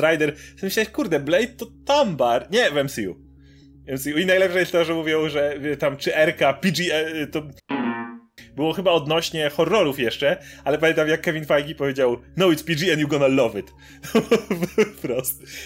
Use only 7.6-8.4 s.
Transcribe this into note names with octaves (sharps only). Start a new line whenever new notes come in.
C#3
B2
A#2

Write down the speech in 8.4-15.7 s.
było chyba odnośnie horrorów jeszcze, ale pamiętam jak Kevin Feige powiedział no it's PG and you're gonna love it. Prost.